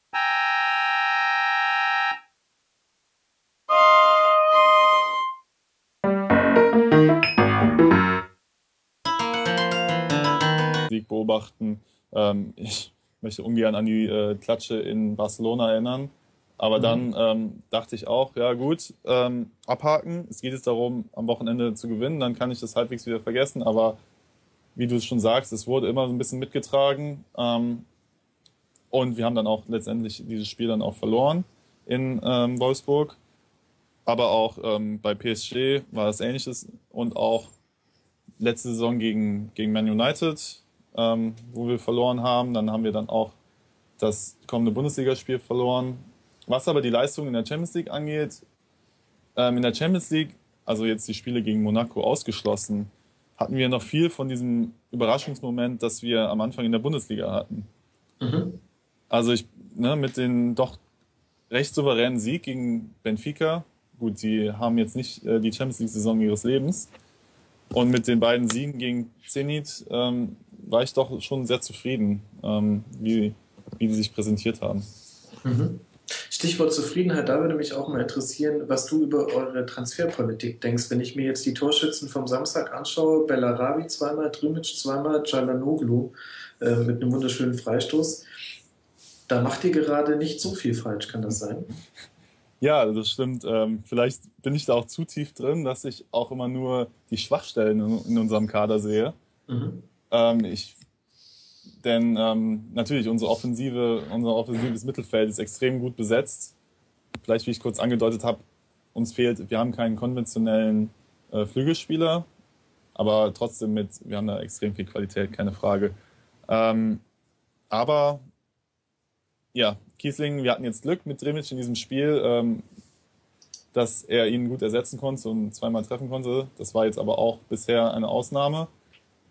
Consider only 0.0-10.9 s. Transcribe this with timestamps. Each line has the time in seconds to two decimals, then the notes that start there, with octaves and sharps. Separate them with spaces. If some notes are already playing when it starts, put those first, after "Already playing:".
0.14 G5 G#5 A#5 E6
3.70 D#5 F5 C6
4.53 C6
6.04 G3
6.30 F#1
6.56 A#4
6.73 A#3
6.92 D#3
7.09 E4
7.23 D#7
7.38 G#1
7.61 D#2
7.79 E3
7.91 F#2
9.05 E4
9.19 A#3
9.33 F#5
9.45 F3
9.57 C6
9.71 F5
9.88 E3
10.10 D3
10.24 E4
10.41 D#3
10.58 B3
10.74 F#4